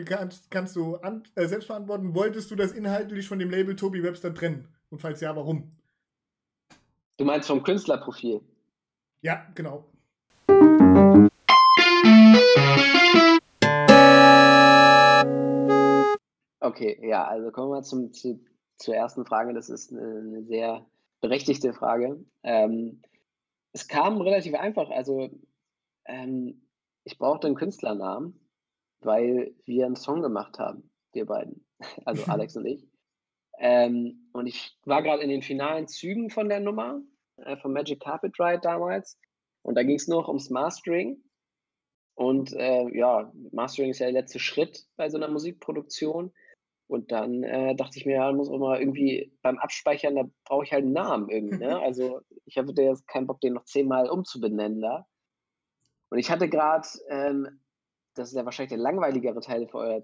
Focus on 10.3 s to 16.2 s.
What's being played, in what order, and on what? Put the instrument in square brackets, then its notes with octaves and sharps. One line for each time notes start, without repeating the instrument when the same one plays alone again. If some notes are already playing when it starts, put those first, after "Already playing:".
[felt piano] G4
D#4
F#2
G3
G#2
[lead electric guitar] C6
F4
A3
B4
C#3
C#4
F4
E4
[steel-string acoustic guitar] D3
[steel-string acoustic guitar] C#3 B3 C#4 [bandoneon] D5 G#5 E6
[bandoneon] G#4